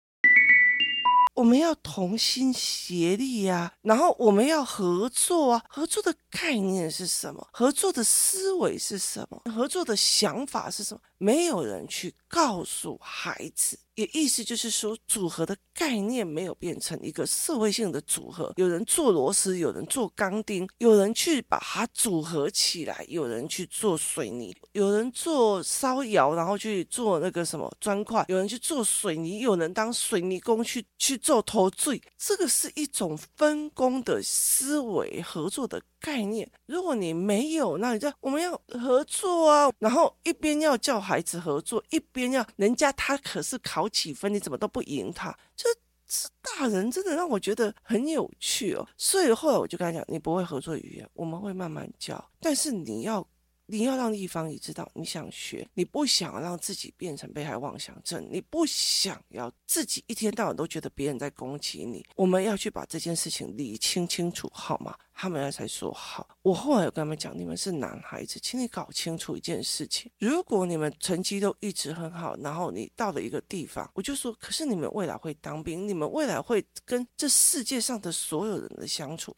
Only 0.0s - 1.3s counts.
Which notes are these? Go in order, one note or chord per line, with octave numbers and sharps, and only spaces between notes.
B6
C#7
B6
F7
B5